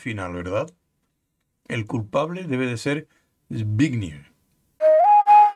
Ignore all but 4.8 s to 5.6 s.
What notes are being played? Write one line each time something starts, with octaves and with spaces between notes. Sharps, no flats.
D#5
F5
G#5
G#5